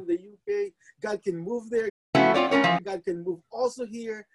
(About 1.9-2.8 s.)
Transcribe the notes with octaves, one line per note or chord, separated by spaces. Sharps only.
F3 A3 B3 C#4 E4 F#4
C4 F4 C#5 D5
A3 C#4 A#4 C#5
E3 F3